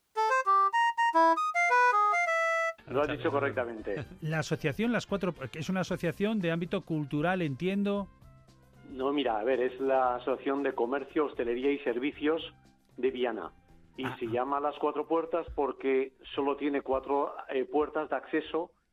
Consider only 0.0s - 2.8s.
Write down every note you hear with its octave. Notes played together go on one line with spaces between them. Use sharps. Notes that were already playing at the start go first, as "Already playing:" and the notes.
A4
C5
G4
A#5
A#5
E4
D#6
F5
B4
G#4
F5
E5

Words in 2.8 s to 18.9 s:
Lo has dicho correctamente. La asociación Las Cuatro, que es una asociación de ámbito cultural, entiendo. No, mira, a ver, es la Asociación de Comercio, Hostelería y Servicios de Viana. Y se llama Las Cuatro Puertas porque solo tiene cuatro eh, puertas de acceso